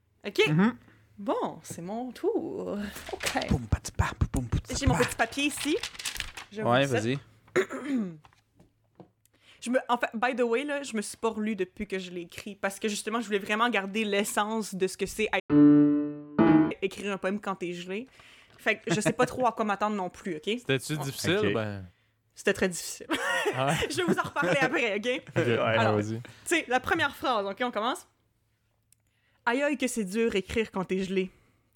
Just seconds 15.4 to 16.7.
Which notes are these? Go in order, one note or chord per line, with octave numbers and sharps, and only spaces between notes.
D3
E3
D#3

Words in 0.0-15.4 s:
OK. Mhm. Bon, c'est mon tour. OK. J'ai mon petit papier ici. Je Ouais, vas-y. Je me, en fait, by the way, là, je me suis pas relu depuis que je l'ai écrit parce que justement, je voulais vraiment garder l'essence de ce que c'est